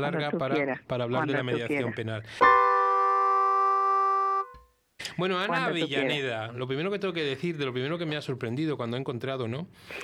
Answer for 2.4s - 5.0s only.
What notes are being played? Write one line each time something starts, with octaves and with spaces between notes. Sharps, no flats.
G4 B4 C6 A6